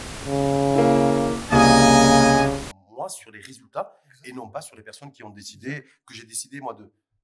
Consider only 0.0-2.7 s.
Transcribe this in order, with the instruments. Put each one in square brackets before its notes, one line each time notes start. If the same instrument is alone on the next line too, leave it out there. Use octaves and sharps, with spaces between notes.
[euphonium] C#3
[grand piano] A#3 E4
[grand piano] C2 D#6 [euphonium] C#3 [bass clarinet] A#3 [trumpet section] D#5 G#5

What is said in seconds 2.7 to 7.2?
moi sur les résultats et non pas sur les personnes qui ont décidé, que j'ai décidé, moi, de,